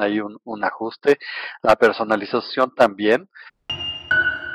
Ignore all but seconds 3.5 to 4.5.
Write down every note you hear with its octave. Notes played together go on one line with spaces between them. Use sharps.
F7
F#6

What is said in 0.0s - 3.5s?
ahí un, un ajuste. La personalización también,